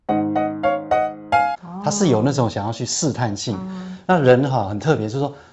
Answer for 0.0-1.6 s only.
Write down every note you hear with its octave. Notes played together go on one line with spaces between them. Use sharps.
G#2 D#3 D#5 F#5
D#5 F#5
C#5 F5
D#5 F#5
F5 G#5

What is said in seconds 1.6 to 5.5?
哦、他是有那种想要去试探性。嗯、那人哈很特别，就是说，